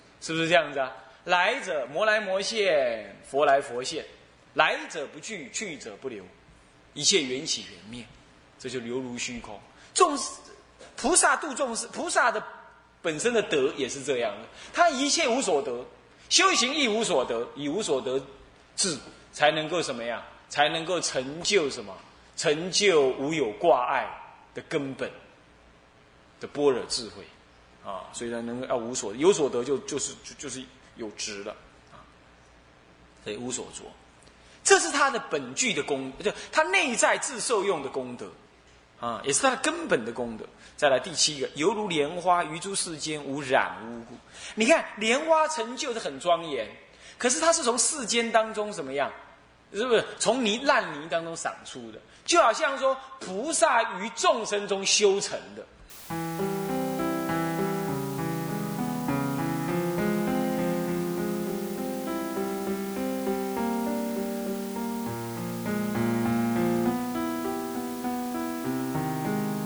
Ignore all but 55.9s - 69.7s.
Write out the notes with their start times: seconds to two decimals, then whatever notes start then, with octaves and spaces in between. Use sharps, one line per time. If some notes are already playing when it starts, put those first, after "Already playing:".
56.10 E3
56.39 G3
56.69 C4
56.99 E4
57.29 E3
57.59 G3
57.88 C#3
58.18 E3
58.48 G#3
58.78 B3
59.08 C#3
59.38 E3
59.68 F3
59.98 G#3
60.27 C4
60.58 F3
60.88 F3
61.18 G#3
61.47 G3
61.78 C4
62.07 E4
62.36 G3
62.67 G3
62.96 C4
63.26 G3
63.56 A#3
63.86 D4
64.16 G3
64.46 G3
64.76 A#3
65.06 A#2
65.36 F3
65.66 G#3
65.95 A#2
66.25 A#2
66.56 F3
66.85 B3
67.15 E4
67.45 G4
67.75 B3
68.04 B3
68.34 E4
68.64 C3
68.95 D#3
69.25 G#3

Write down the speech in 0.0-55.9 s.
是不是这样子啊？来者魔来魔现，佛来佛现，来者不拒，去者不留，一切缘起缘灭，这就流如虚空。众菩萨度众生，菩萨的本身的德也是这样的，他一切无所得，修行亦无所得，以无所得智，才能够什么样？才能够成就什么？成就无有挂碍的根本的般若智慧啊！所以呢，能要无所有所得，就就是就就是有值了啊！所以无所着，这是他的本具的功，就他内在自受用的功德啊，也是他的根本的功德。再来第七个，犹如莲花于诸世间无染污故。你看莲花成就是很庄严，可是它是从世间当中怎么样？是不是从泥烂泥当中长出的？就好像说菩萨于众生中修成的，